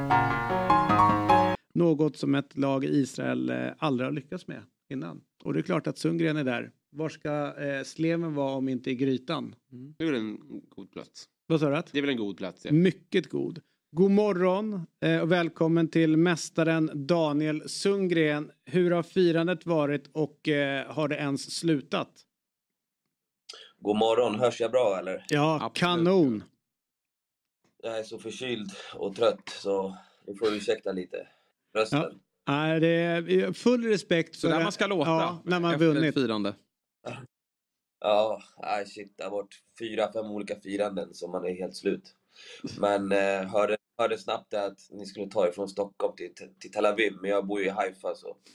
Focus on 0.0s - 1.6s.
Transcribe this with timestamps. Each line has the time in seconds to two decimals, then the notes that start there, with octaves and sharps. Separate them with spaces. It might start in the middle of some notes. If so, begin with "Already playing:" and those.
Already playing: C#3
0.10 A#2 F#5 A#5
0.30 A#2
0.50 F#3
0.70 D#3 G#5 C6
0.89 G#2 D#6
0.99 A#5 C#6
1.09 G#2
1.29 F#3 G#5 C6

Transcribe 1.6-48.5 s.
Något som ett lag i Israel eh, aldrig har lyckats med innan. Och det är klart att Sundgren är där. Var ska eh, sleven vara om inte i grytan? Det är väl en god plats. Vad sa du? Det är väl en god plats. Ja. Mycket god. God morgon eh, och välkommen till mästaren Daniel Sundgren. Hur har firandet varit och eh, har det ens slutat? God morgon, hörs jag bra eller? Ja, kanon. Jag är så förkyld och trött så ni får ursäkta lite. Rösten. Ja. Nej, det är full respekt Så för där det. man ska låta Ja, när man efter vunnit. firande. Ja, nej shit, det har varit fyra, fem olika firanden så man är helt slut. Men eh, hörde, hörde snabbt att ni skulle ta er från Stockholm till, till Tel Aviv, men jag bor ju i Haifa så